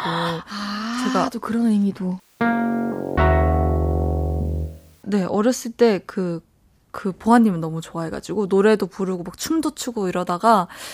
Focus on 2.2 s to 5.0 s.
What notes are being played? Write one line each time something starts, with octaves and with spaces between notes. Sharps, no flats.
F#1 A#3
D#2 F#4 E5 A#5